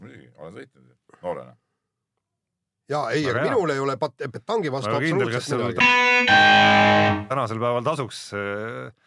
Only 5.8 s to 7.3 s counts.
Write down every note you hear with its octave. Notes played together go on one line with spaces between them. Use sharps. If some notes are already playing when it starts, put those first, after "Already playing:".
B3
G#2 G5